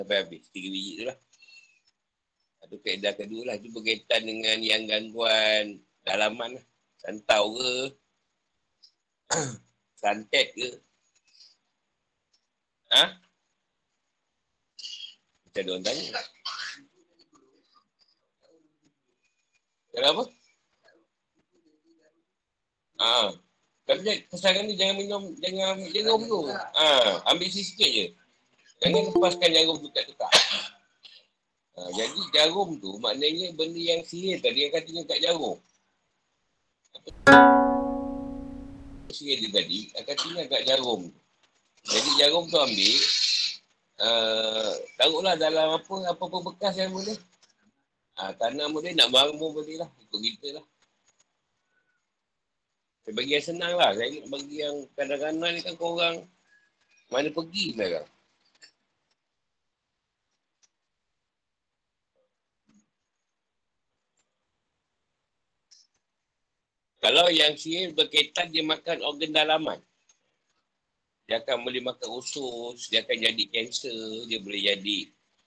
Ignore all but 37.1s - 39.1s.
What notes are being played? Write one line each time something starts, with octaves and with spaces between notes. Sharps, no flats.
C#4
B3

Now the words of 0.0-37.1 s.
sampai habis. Tiga biji tu lah. Itu keadaan kedua lah. Itu berkaitan dengan yang gangguan dalaman lah. Santau ke. Santet ke. Ha? Macam ada orang tanya. Kenapa? Ah. Tapi kesankan ni jangan minum, jangan ambil jarum tu. Ha, ambil sikit je. Jangan lepaskan jarum tu kat tekak. Ha, jadi jarum tu maknanya benda yang sihir tadi akan tinggal kat jarum. Apa